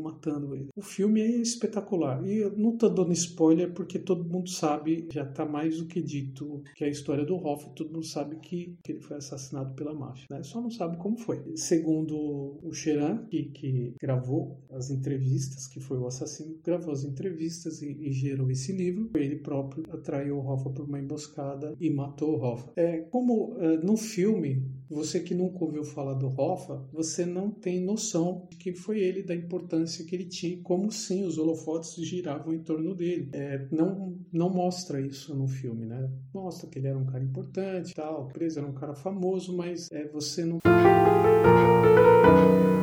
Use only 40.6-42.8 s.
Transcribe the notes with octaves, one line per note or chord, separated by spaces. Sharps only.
A2 F3 F4
G4
G#4
A4
A#2 F3 A#4
A#4
A4
B4
A#4
F#2 D#3 B4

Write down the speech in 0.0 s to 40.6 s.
matando ele. O filme é espetacular. E eu não tô dando spoiler porque todo mundo sabe, já tá mais do que dito que é a história do Hoffa, todo mundo sabe que, que ele foi assassinado pela máfia, né? Só não sabe como foi. Segundo o Sheran, que, que gravou as entrevistas, que foi o assassino, gravou as entrevistas e, e gerou esse livro, ele próprio atraiu o Hoffa por uma emboscada e matou o Hoffa. É, como é, no filme, você que nunca ouviu falar do Hoffa, você não tem noção de que foi ele, da importância que ele tinha, como sim os holofotes giravam em torno dele. É, não, não mostra isso no filme, né? Mostra que ele era um cara importante, tal, preso, era um cara famoso, mas é, você não